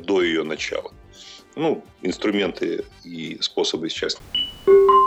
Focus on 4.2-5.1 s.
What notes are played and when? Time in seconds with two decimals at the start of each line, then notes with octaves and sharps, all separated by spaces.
4.35 F#7
4.67 G4
4.89 C6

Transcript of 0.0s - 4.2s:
до ее начала ну, инструменты и способы сейчас